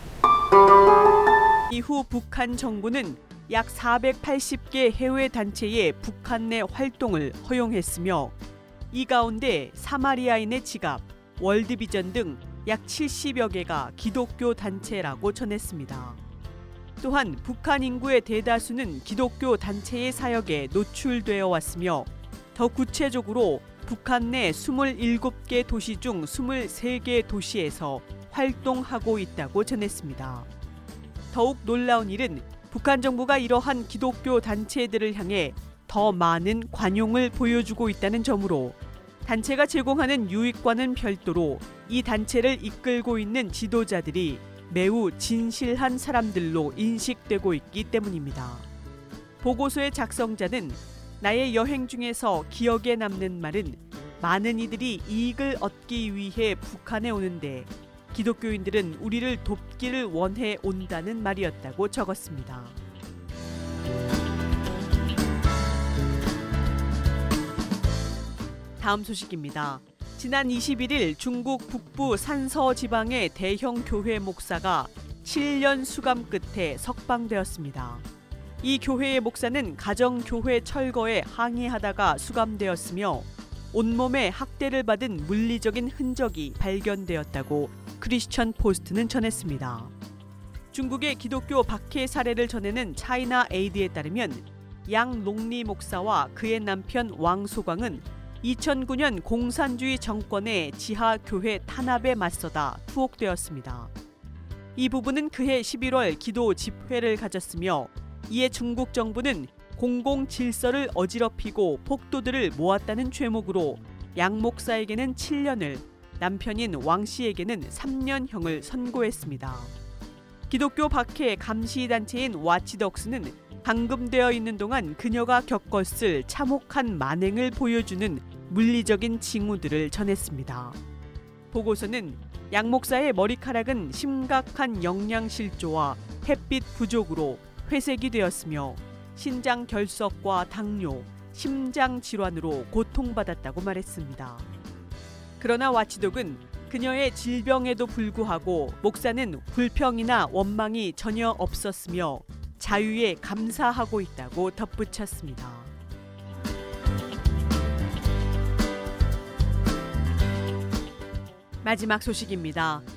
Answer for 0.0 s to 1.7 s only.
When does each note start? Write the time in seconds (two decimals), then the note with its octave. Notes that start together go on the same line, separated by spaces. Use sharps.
0.24 D6
0.52 G3
0.68 G3
0.87 G#4
1.05 A5
1.27 A5